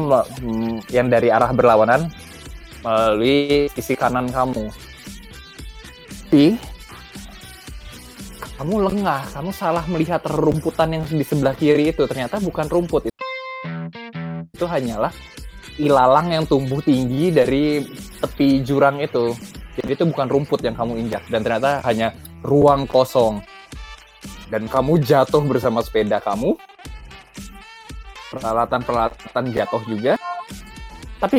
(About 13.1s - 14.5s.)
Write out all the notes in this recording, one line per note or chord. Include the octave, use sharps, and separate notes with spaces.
C5
E2
A#3
E2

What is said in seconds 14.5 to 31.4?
itu hanyalah ilalang yang tumbuh tinggi dari tepi jurang itu jadi itu bukan rumput yang kamu injak dan ternyata hanya ruang kosong. Dan kamu jatuh bersama sepeda kamu. Peralatan-peralatan jatuh juga. Tapi